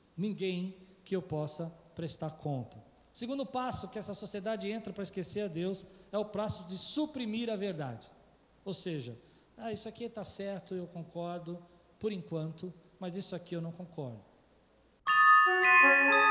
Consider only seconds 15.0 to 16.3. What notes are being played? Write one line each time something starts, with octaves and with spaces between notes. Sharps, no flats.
C#6 D#6 A6 F7
F#4
C6 A6 B6 D#7
C#4
G#4 A5 D#6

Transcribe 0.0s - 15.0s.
ninguém que eu possa prestar conta. O segundo passo que essa sociedade entra para esquecer a Deus é o passo de suprimir a verdade. Ou seja, ah, isso aqui está certo, eu concordo, por enquanto, mas isso aqui eu não concordo.